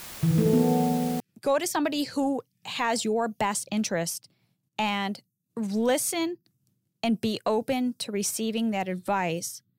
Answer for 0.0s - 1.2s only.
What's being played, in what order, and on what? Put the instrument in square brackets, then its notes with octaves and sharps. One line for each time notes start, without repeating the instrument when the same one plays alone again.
[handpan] E3
D#3
A3
F#3
B3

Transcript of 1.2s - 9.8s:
go to somebody who has your best interest and listen and be open to receiving that advice